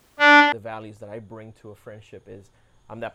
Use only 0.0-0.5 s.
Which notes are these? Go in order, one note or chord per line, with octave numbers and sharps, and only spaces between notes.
D4